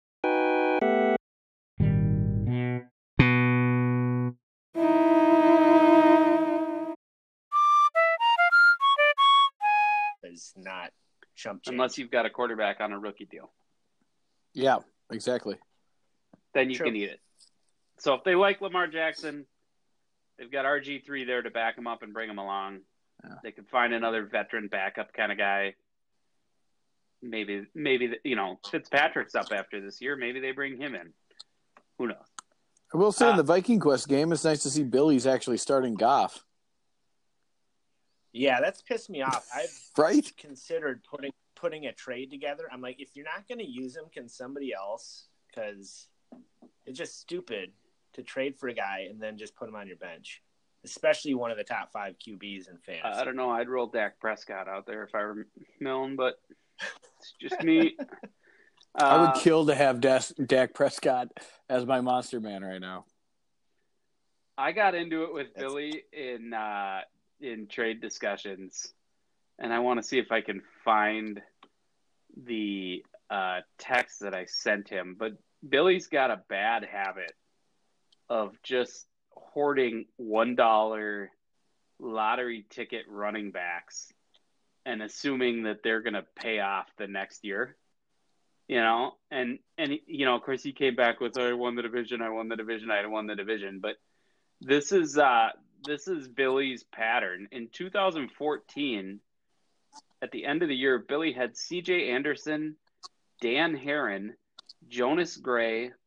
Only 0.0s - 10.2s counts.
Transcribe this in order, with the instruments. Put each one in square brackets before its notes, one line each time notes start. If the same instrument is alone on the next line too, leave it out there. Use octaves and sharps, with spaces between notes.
[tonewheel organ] D#4 F#4 B4 G5 G#5
A3 B3 G4 E5 F#5
[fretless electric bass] G#1 A#2 D#3 G3
B2
[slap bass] B2
[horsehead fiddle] D#4 E4
[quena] D6
E5
A#5
F5
F6
C#6
D5
C#6
G#5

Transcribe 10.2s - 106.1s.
is not chump change. Unless you've got a quarterback on a rookie deal, Yeah, exactly. Then you True. can eat it. So if they like Lamar Jackson, they've got RG three there to back him up and bring him along. Yeah. They could find another veteran backup kind of guy. Maybe, maybe you know Fitzpatrick's up after this year. Maybe they bring him in. Who knows? I will say in Uh, the Viking Quest game, it's nice to see Billy's actually starting Goff. yeah, that's pissed me off. I've Right? considered putting putting a trade together. I'm like, if you're not going to use him, can somebody else? Because it's just stupid to trade for a guy and then just put him on your bench, especially one of the top five QBs in fantasy. I don't know. I'd roll Dak Prescott out there if I were Milne, but it's just me. I would Uh, kill to have Das- Dak Prescott as my monster man right now. I got into it with That's- Billy in uh, in trade discussions, and I want to see if I can find the uh, text that I sent him. But Billy's got a bad habit of just hoarding one dollar lottery ticket running backs and assuming that they're going to pay off the next year. You know, and and you know, of course, he came back with, "I won the division, I won the division, I won the division," but this is uh this is Billy's pattern. In 2014, at the end of the year, Billy had C.J. Anderson, Dan Herron, Jonas Gray,